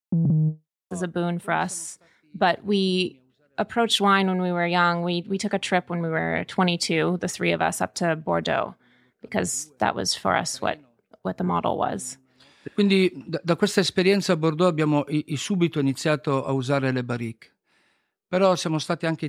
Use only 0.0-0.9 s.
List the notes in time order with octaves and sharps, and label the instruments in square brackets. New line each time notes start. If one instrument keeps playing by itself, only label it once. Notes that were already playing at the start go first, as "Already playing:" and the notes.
[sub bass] E3
C#3
D#3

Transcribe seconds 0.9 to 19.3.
is a boon for us, but we approached wine when we were young. We we took a trip when we were 22, the three of us up to Bordeaux because that was for us what what the model was. Quindi da, da questa esperienza a Bordeaux abbiamo i- i subito iniziato a usare le barrique, però siamo stati anche